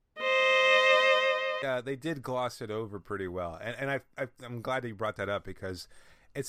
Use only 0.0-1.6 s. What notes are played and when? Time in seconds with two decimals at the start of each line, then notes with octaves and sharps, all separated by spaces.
0.22 C5 D#5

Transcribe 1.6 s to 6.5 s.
uh, they did gloss it over pretty well, and and I, I I'm glad that you brought that up because it's